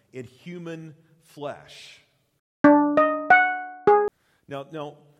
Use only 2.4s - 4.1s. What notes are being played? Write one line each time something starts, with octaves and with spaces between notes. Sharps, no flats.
D4
D#5
F#5
G#4